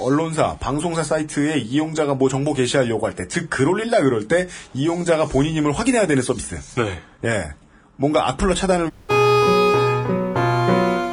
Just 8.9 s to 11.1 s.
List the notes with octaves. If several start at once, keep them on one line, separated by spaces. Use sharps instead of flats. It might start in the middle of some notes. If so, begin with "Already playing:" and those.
B2 G#4
F#3 B3
B2
F#3 B3
B2 F4
F#3 B3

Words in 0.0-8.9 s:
언론사, 방송사 사이트에 이용자가 뭐 정보 게시하려고 할 때, 즉글 올릴라 그럴 때 이용자가 본인임을 확인해야 되는 서비스. 네. 예. 뭔가 악플러 차단을